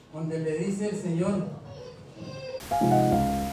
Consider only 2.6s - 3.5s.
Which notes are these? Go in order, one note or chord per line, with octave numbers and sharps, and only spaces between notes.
F5 G#5
C3 F3 G#3 D#4
D#5 F#5
F#5
C#2 F5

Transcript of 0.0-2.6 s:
donde le dice el Señor,